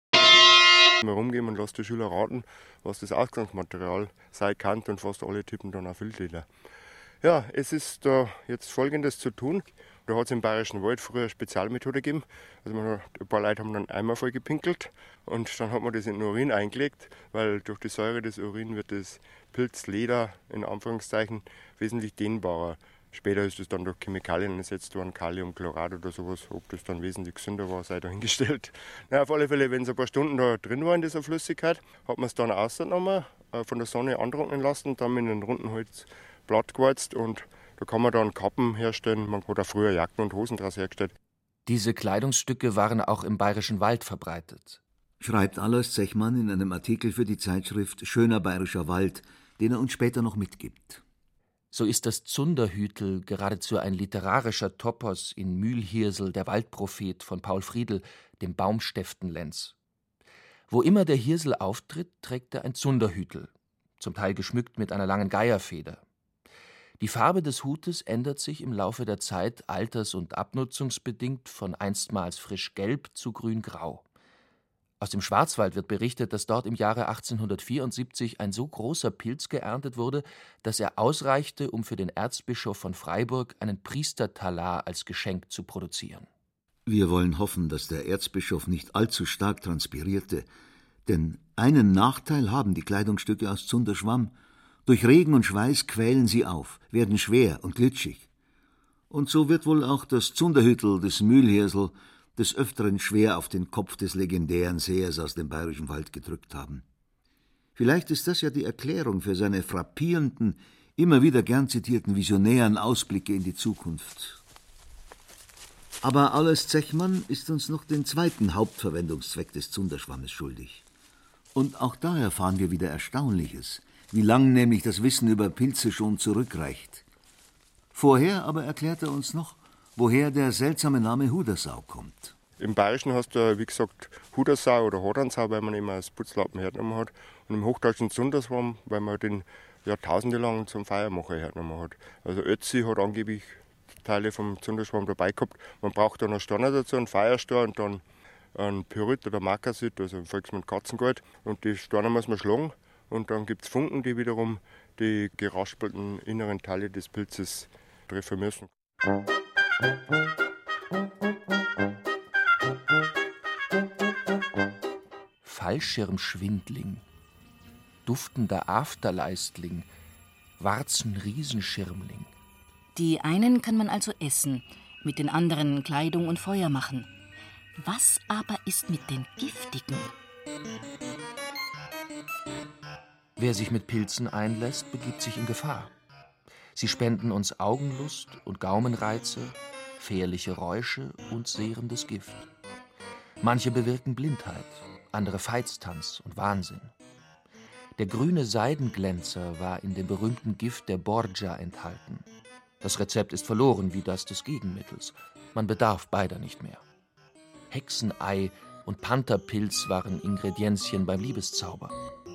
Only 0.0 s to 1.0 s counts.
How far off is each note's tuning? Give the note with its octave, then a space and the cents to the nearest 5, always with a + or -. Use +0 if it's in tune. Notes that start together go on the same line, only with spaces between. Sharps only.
F4 +20 E5 -35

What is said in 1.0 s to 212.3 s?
immer rumgehen und lasse die Schüler raten, was das Ausgangsmaterial sein kann. Und fast alle tippen dann auf Wildleder. Ja, es ist da jetzt Folgendes zu tun. Da hat es im Bayerischen Wald früher eine Spezialmethode gegeben. Also man hat, ein paar Leute haben dann Eimer voll gepinkelt und dann hat man das in den Urin eingelegt, weil durch die Säure des Urin wird das Pilzleder in Anführungszeichen wesentlich dehnbarer. Später ist es dann durch Chemikalien ersetzt worden, Kaliumchlorat oder sowas. Ob das dann wesentlich gesünder war, sei dahingestellt. Na, auf alle Fälle, wenn es ein paar Stunden da drin war in dieser Flüssigkeit, hat man es dann ausgenommen, äh, von der Sonne antrocknen lassen und dann mit einem runden Holz platt gewalzt und da kann man dann Kappen herstellen. Man hat auch früher Jacken und Hosen daraus hergestellt. Diese Kleidungsstücke waren auch im Bayerischen Wald verbreitet. Schreibt Alois Zechmann in einem Artikel für die Zeitschrift Schöner Bayerischer Wald, den er uns später noch mitgibt. So ist das Zunderhütel geradezu ein literarischer Topos in Mühlhirsel, der Waldprophet von Paul Friedel, dem Baumstäftenlenz. Wo immer der Hirsel auftritt, trägt er ein Zunderhütel, zum Teil geschmückt mit einer langen Geierfeder. Die Farbe des Hutes ändert sich im Laufe der Zeit alters- und abnutzungsbedingt von einstmals frisch gelb zu grün-grau. Aus dem Schwarzwald wird berichtet, dass dort im Jahre 1874 ein so großer Pilz geerntet wurde, dass er ausreichte, um für den Erzbischof von Freiburg einen Priestertalar als Geschenk zu produzieren. Wir wollen hoffen, dass der Erzbischof nicht allzu stark transpirierte, denn einen Nachteil haben die Kleidungsstücke aus Zunderschwamm. Durch Regen und Schweiß quälen sie auf, werden schwer und glitschig. Und so wird wohl auch das Zunderhüttel des Mühlhirsel des Öfteren schwer auf den Kopf des legendären Sehers aus dem bayerischen Wald gedrückt haben. Vielleicht ist das ja die Erklärung für seine frappierenden, immer wieder gern zitierten visionären Ausblicke in die Zukunft. Aber Alles Zechmann ist uns noch den zweiten Hauptverwendungszweck des Zunderschwammes schuldig. Und auch da erfahren wir wieder Erstaunliches, wie lang nämlich das Wissen über Pilze schon zurückreicht. Vorher aber erklärt er uns noch, woher der seltsame Name Hudersau kommt. Im Bayerischen hast du, wie gesagt, Hudersau oder Hodansau, weil man immer als Putzlappen hergenommen hat. Und im Hochdeutschen Sunderswam, weil man den Jahrtausende lang zum Feiermacher hergenommen hat. Also Ötzi hat angeblich Teile vom Zunderschwamm dabei gehabt. Man braucht dann einen Stanner dazu, einen Feierstor und dann einen Pyrit oder Makasit, also im Volksmund Katzengold. Und die Stanner muss man schlagen und dann gibt es Funken, die wiederum die geraspelten inneren Teile des Pilzes treffen müssen. Fallschirmschwindling, duftender Afterleistling, Warzenriesenschirmling. Die einen kann man also essen, mit den anderen Kleidung und Feuer machen. Was aber ist mit den giftigen? Wer sich mit Pilzen einlässt, begibt sich in Gefahr. Sie spenden uns Augenlust und Gaumenreize, fährliche Räusche und sehrendes Gift. Manche bewirken Blindheit, andere Veitstanz und Wahnsinn. Der grüne Seidenglänzer war in dem berühmten Gift der Borgia enthalten. Das Rezept ist verloren wie das des Gegenmittels. Man bedarf beider nicht mehr. Hexenei und Pantherpilz waren Ingredienzien beim Liebeszauber.